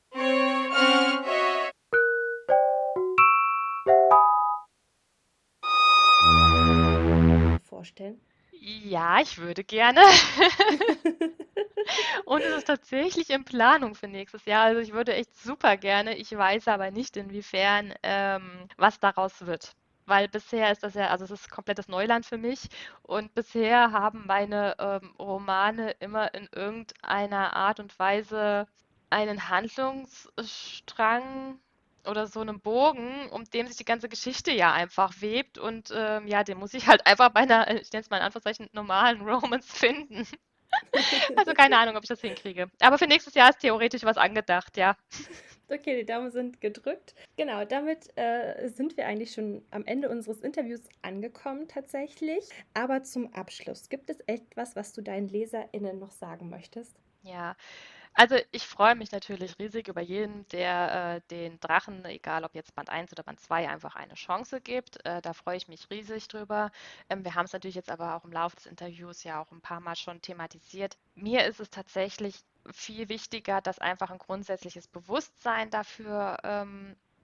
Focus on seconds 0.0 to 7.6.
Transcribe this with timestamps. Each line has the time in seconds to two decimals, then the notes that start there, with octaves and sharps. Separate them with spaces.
0.17 C4 C#5
0.73 C4 C#4 F#5 C#6 F6
1.26 F#4 C#5 D#5 E5
1.93 A#4 F#6
2.49 C5 D5 G5
2.96 F#4
3.18 C#6 E6 D7 E7
3.86 G4 C5 E5 F#5
4.11 G#5 B5 D#6
5.67 D#6
6.20 E2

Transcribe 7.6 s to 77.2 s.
vorstellen? Ja, ich würde gerne. Und es ist tatsächlich in Planung für nächstes Jahr. Also ich würde echt super gerne. Ich weiß aber nicht, inwiefern ähm, was daraus wird. Weil bisher ist das ja, also es ist komplettes Neuland für mich. Und bisher haben meine ähm, Romane immer in irgendeiner Art und Weise einen Handlungsstrang oder so einen Bogen, um dem sich die ganze Geschichte ja einfach webt. Und ähm, ja, den muss ich halt einfach bei einer, ich nenne es mal in Anführungszeichen, normalen Romance finden. also keine Ahnung, ob ich das hinkriege. Aber für nächstes Jahr ist theoretisch was angedacht, ja. Okay, die Daumen sind gedrückt. Genau, damit äh, sind wir eigentlich schon am Ende unseres Interviews angekommen tatsächlich. Aber zum Abschluss, gibt es etwas, was du deinen LeserInnen noch sagen möchtest? Ja, also ich freue mich natürlich riesig über jeden, der äh, den Drachen, egal ob jetzt Band 1 oder Band 2, einfach eine Chance gibt. Äh, da freue ich mich riesig drüber. Ähm, wir haben es natürlich jetzt aber auch im Laufe des Interviews ja auch ein paar Mal schon thematisiert. Mir ist es tatsächlich viel wichtiger, dass einfach ein grundsätzliches Bewusstsein dafür ähm,